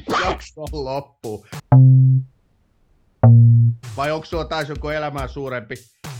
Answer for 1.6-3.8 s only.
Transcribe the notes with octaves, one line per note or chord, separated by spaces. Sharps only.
C3
A#2